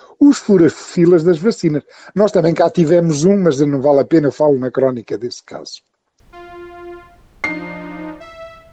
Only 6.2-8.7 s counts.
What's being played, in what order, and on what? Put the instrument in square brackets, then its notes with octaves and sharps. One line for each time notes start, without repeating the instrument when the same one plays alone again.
[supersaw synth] F4
[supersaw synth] F3 D4 D#4 [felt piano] C7
[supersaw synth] E5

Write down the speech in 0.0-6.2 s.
os furas-filas das vacinas. Nós também cá tivemos um, mas não vale a pena, eu falo na crónica desse caso.